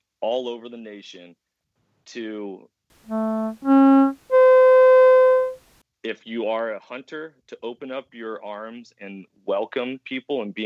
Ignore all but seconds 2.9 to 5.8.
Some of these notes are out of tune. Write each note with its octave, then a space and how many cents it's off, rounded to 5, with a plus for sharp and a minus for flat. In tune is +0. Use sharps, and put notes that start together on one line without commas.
A3 +0
C#4 -35
C5 -30